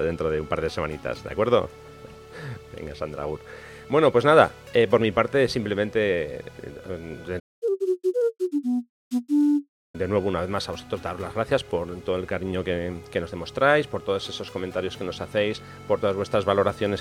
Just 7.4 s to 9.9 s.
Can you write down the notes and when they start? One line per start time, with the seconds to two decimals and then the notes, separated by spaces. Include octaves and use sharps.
7.63 A#4
7.68 G4
7.80 G4
7.86 F#4
8.04 F#4
8.14 B4
8.21 A#4
8.40 F#4
8.52 D4
8.64 B3
9.12 B3
9.29 D4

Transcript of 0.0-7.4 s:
dentro de un par de semanitas, ¿de acuerdo? Venga, Sandra Ur. Bueno, pues nada, eh, por mi parte simplemente, eh,